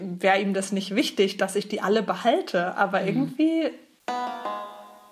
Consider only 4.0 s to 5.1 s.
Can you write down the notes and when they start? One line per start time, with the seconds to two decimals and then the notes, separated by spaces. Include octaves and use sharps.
4.08 B3
4.27 A#3
4.45 G#3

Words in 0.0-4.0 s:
wäre ihm das nicht wichtig, dass ich die alle behalte, aber mhm. irgendwie